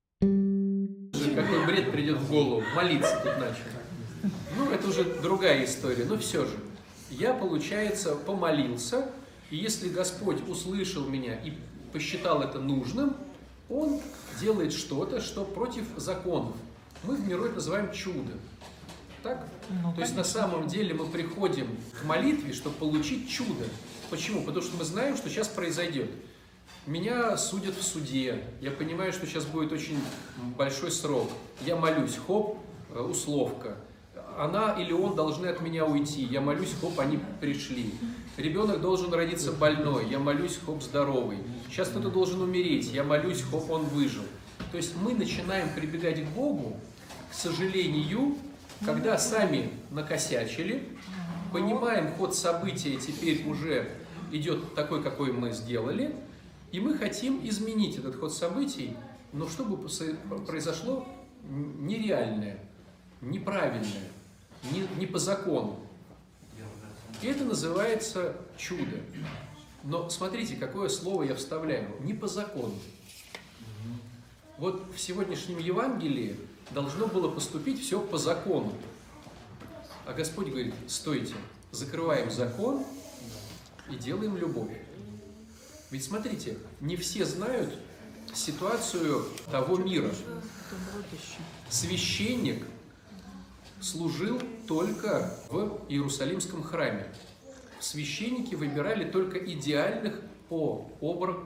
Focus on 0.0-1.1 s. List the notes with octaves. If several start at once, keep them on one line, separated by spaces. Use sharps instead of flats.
G3